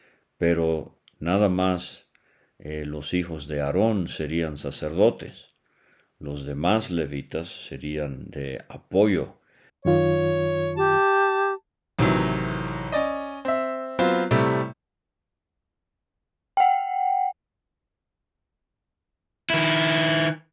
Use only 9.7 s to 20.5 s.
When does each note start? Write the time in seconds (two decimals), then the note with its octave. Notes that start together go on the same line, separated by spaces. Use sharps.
9.85 F#2 D#3 F4 C#5
10.77 G4 A5
11.99 A1 C3 D#3 E3 F#3
12.92 C#4 D5 D#5
13.45 C4 E5
13.99 F#3 B3 C4 F4 C5
14.31 A2 C3 G3 A3
16.57 F#5 G5
19.50 D#3 E4